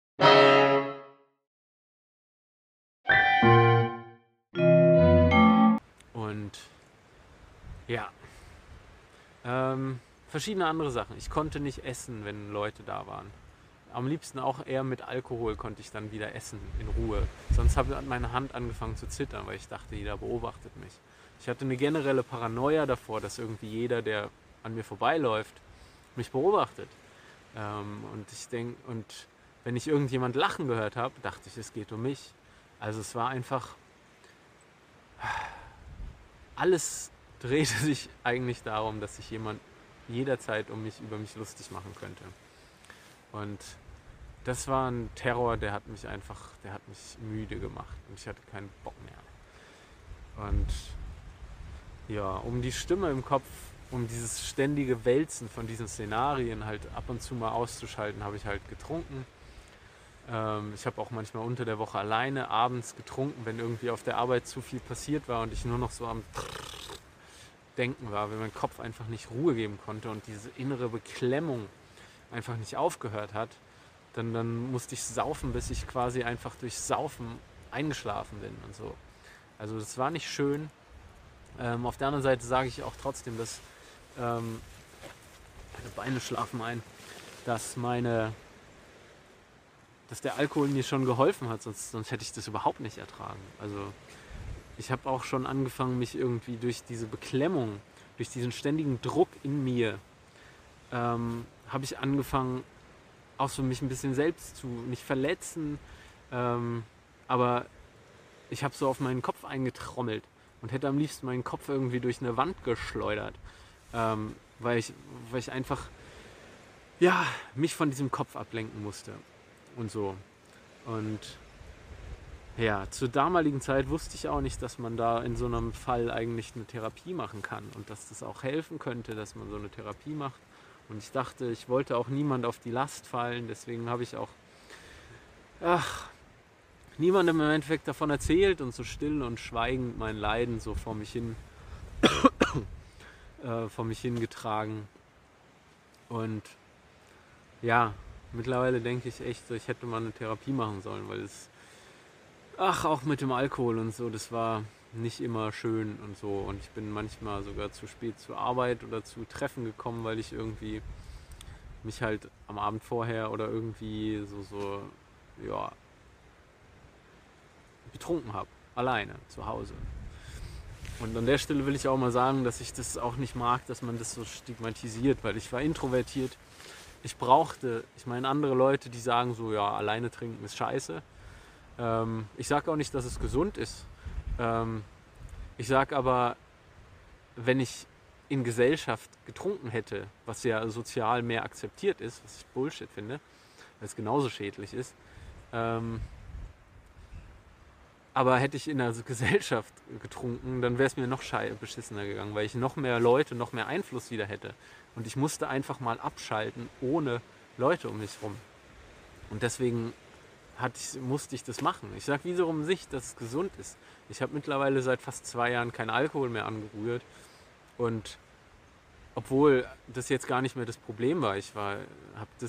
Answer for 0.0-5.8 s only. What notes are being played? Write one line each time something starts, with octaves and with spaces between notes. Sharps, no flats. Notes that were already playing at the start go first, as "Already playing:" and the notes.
C#3 F#3 D#4 G#4 D#5 E5
F#5 G5 G6 A6 B6
A#2 F4
C3 E3 F4 D#5
F2 B3 B4
F3 A3 C#4 G5 D6